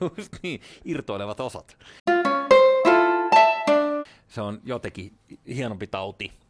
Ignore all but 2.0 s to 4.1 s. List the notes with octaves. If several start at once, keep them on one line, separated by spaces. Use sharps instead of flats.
F4
C#4
C5
E4 F4 A4
E5 A5
D4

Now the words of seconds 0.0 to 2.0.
Just niin, irtoilevat osat.